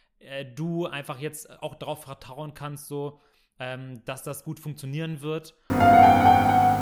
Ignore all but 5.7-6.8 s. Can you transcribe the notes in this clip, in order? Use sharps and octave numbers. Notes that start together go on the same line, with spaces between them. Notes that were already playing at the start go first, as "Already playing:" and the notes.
Already playing: G#1 F#2 D#3 G3 B3
F5
F#5
G5
F#5
G5
F#5